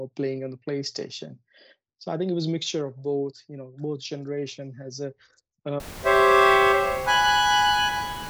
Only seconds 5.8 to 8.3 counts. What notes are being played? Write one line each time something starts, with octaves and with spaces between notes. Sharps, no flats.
G4 C5 C#5 E5
G#5 B5 F#6